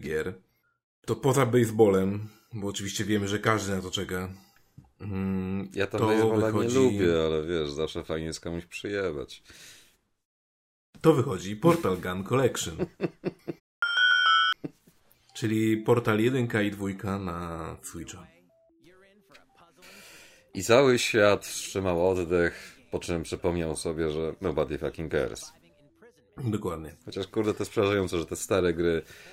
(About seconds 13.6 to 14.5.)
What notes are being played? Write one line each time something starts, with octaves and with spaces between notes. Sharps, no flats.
F6
F#6
F6
E6